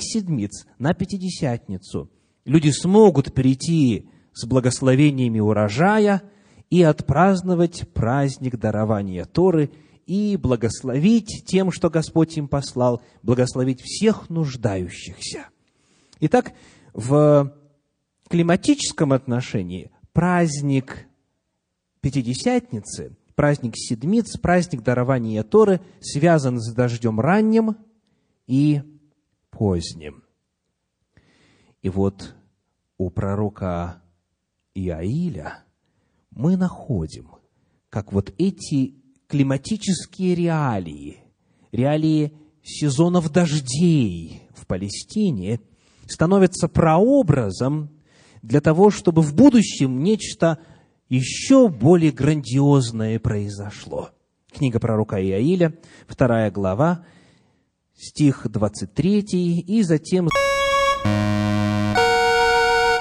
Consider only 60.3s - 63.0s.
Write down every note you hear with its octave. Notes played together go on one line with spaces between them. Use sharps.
C#5 C#6
G#2
A#4 F#5